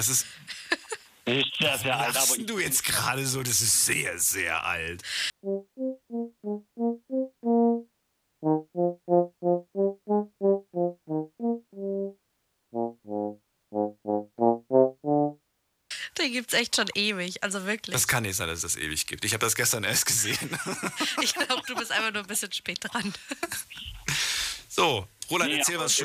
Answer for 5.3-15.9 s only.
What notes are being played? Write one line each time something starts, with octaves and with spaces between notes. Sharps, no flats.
G3
C4
A#3
G#3
A#3
C4
A#3
D#3
F3
F3
F3
G3
G#3
G3
F3
D#3
A#3
G3
A#2
G#2
G#2
G#2
A#2
C3
D3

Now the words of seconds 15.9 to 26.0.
Den gibt es echt schon ewig, also wirklich. Das kann nicht sein, dass es das ewig gibt. Ich habe das gestern erst gesehen. Ich glaube, du bist einfach nur ein bisschen spät dran. So, Roland, Nee, erzähl was okay.